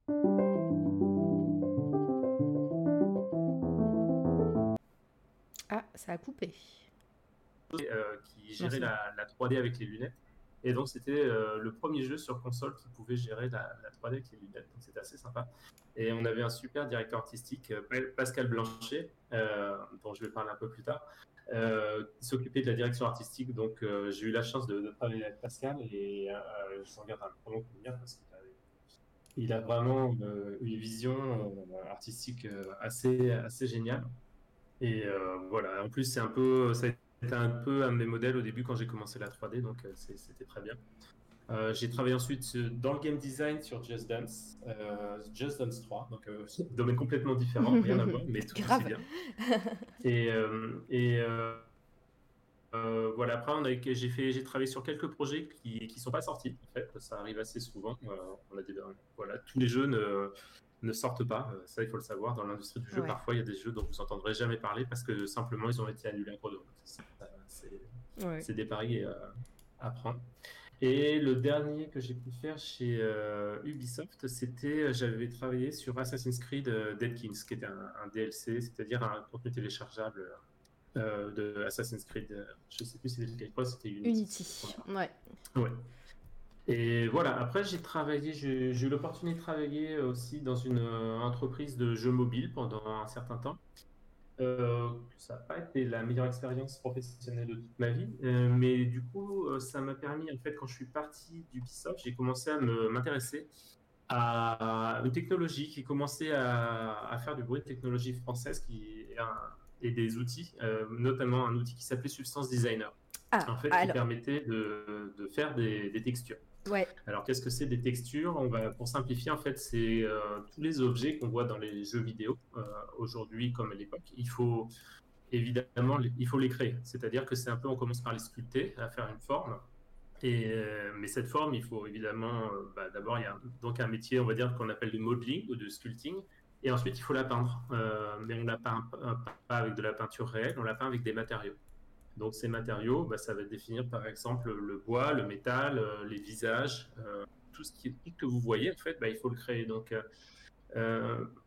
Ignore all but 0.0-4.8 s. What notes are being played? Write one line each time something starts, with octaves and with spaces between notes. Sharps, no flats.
D4
G3
C5
E3
G2
G2
G3
E3
G2
G2
C5
D3
G4
C4
C5
D3
C5
E3
D4
G3
C5
E3
C4
E2
A3
E3
C4
E2
A4
A2